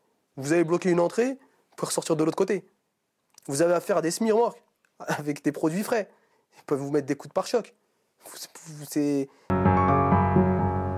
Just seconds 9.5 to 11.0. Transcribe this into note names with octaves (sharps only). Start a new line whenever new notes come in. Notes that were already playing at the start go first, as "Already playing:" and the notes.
Already playing: F#2 C#3 F#3 E6
F#2
C#6
C#3 D6
F#2 B5
F#3
F#2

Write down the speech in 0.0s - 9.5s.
Vous avez bloqué une entrée, pour ressortir de l'autre côté. Vous avez affaire à des semi-remorques avec des produits frais. Ils peuvent vous mettre des coups de pare-choc. C'est